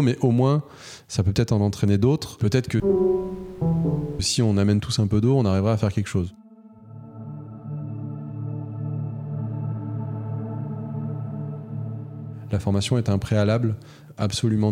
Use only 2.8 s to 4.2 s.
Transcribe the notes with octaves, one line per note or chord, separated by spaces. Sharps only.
G3
F#3
E3
D3